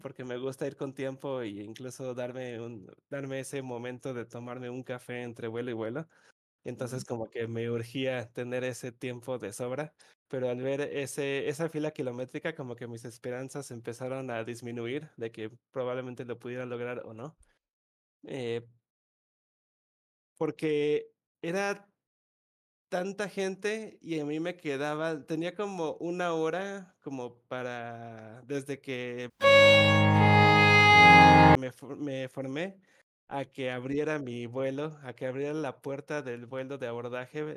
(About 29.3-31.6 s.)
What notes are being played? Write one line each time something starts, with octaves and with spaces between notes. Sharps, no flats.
G#2 D#3 C#5
G#4
F2 C3 D#3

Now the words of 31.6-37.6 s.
me, me formé a que abriera mi vuelo, a que abriera la puerta del vuelo de abordaje